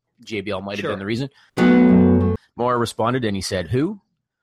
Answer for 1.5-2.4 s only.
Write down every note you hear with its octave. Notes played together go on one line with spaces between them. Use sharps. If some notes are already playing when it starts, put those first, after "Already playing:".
F#3 A3 B3
F#2
A3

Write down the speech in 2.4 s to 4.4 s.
Mauro responded and he said, Who?